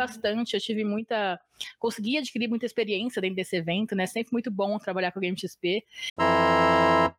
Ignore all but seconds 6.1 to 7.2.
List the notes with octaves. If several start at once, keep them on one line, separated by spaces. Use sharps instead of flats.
F2 E3 E4 A#5 C6 E6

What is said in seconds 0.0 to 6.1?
bastante, eu tive muita. Consegui adquirir muita experiência dentro desse evento, né? Sempre muito bom trabalhar com o Game XP.